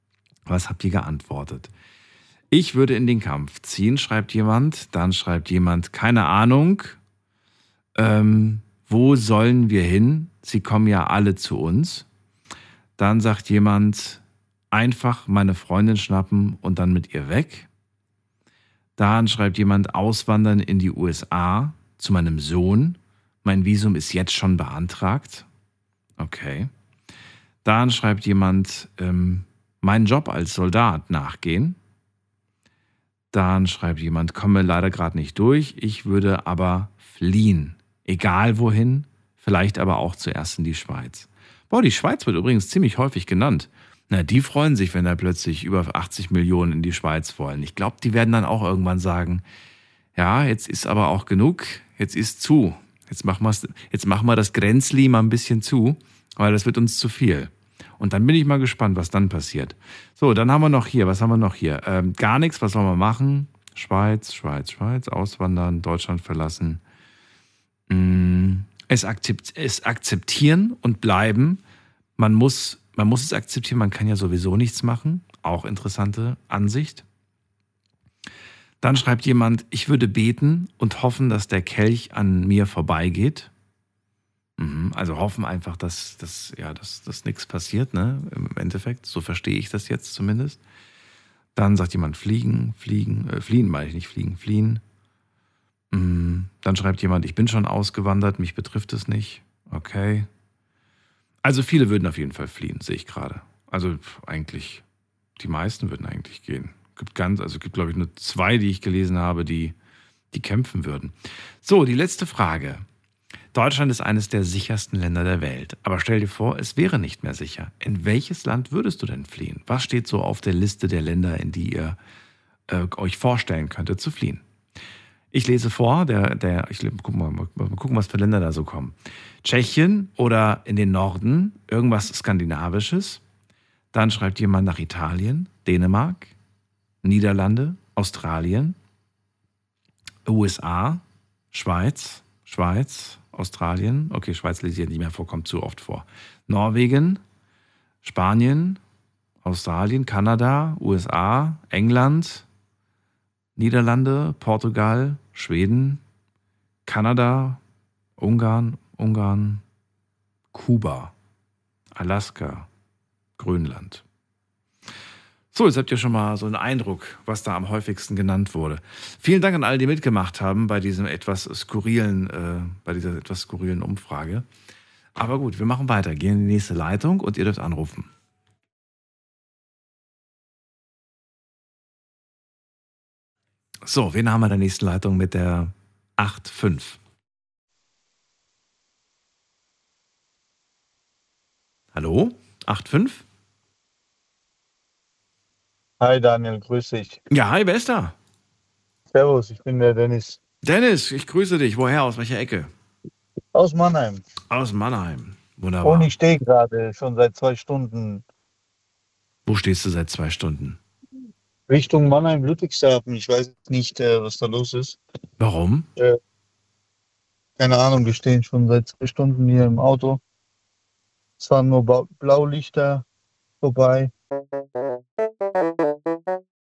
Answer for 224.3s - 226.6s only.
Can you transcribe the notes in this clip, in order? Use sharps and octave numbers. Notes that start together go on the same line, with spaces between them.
C#3
C#3
B2
C#3
B2
A3
G3
F#3
E3
E3
D3
E3
F#3